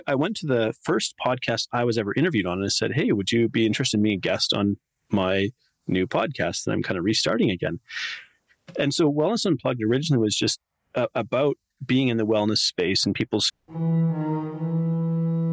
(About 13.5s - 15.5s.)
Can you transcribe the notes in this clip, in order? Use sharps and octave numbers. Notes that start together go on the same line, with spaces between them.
E3
D#3
E3